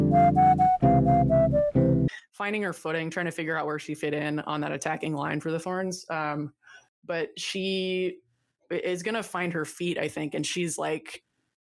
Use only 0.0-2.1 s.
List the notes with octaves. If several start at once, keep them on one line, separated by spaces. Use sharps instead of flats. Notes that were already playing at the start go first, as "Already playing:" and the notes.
Already playing: F2 D3 G3
F5
F#5
F#5
C#2 C3 E3 F5
F5
E5
D5
C#2 C3 E3 C5